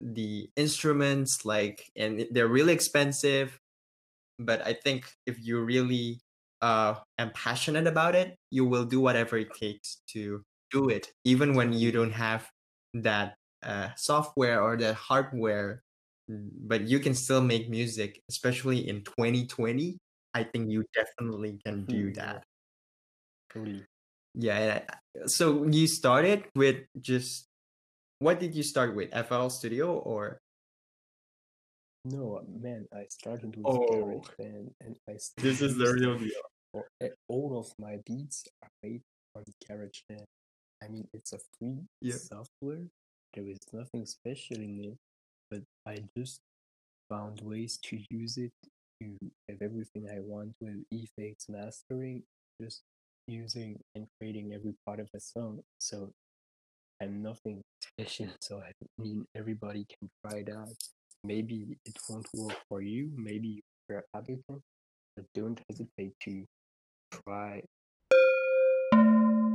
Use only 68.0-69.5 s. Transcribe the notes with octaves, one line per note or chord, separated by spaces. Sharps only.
C5
A3